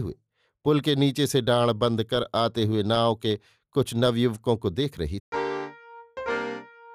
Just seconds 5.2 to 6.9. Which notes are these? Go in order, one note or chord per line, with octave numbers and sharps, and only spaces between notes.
D3 A#3 G4 A#4
C5
C3 G3 A#3 D4 A#4